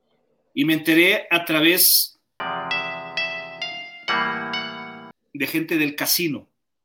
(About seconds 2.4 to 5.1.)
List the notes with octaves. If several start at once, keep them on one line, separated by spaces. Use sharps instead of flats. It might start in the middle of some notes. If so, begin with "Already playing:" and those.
Already playing: E2 C3 F3 G#3 D5
E5
E5
F5
A2 E3 G3 A#3 F#5
F#5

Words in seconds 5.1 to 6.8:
de gente del casino,